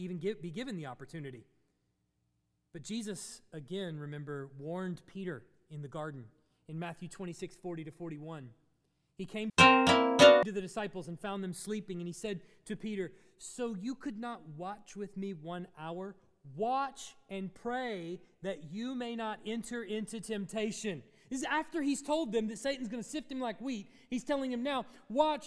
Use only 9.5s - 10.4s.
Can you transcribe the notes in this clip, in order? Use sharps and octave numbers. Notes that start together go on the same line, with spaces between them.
C4 A#4 C5
A#3 E4
B3 D4 F#4 D#5 F5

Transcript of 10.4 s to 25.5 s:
to the disciples and found them sleeping, and he said to Peter, So you could not watch with me one hour? Watch and pray that you may not enter into temptation. This is after he's told them that Satan's going to sift him like wheat. He's telling him now, watch